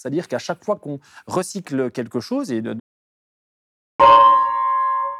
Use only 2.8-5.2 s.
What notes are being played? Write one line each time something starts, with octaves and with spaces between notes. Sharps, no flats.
C#5 A#5 C6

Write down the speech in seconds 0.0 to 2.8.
C'est-à-dire qu'à chaque fois qu'on recycle quelque chose, et